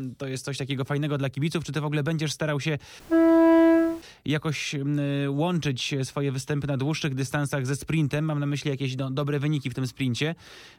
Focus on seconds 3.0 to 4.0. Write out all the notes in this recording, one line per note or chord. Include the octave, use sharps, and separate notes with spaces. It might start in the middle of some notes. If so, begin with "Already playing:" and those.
E4